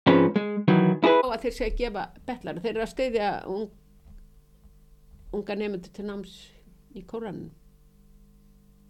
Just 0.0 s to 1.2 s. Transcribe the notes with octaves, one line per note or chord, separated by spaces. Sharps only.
G#2 F3 C4 C#4 B4
G#3
D#3 E3 F#3
E4 G#4 A4 B4